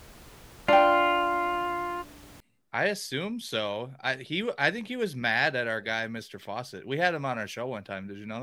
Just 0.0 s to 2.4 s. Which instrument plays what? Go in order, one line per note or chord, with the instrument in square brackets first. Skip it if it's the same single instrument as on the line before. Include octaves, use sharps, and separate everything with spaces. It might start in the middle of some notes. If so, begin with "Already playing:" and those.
[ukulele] D4 G5 [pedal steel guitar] F4